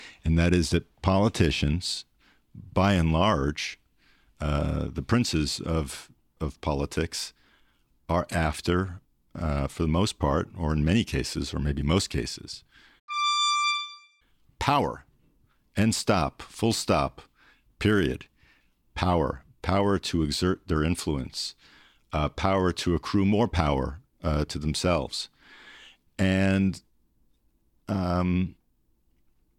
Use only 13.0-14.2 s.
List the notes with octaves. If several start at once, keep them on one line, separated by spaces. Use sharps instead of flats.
D6